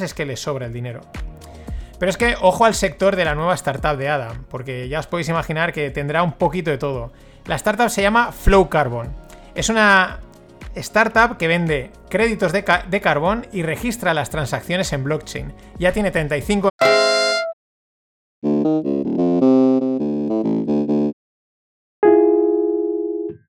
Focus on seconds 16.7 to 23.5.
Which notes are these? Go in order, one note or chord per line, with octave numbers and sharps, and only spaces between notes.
G#3 C4 E5 F5
D2
D#3
C#2
D#1
F2
C3
C3
D2
A2
A1
D2
D2
E4 F4 G#4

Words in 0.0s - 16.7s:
es que les sobra el dinero. Pero es que ojo al sector de la nueva startup de Adam, porque ya os podéis imaginar que tendrá un poquito de todo. La startup se llama Flow Carbon. Es una startup que vende créditos de, carbón y registra las transacciones en blockchain. Ya tiene 35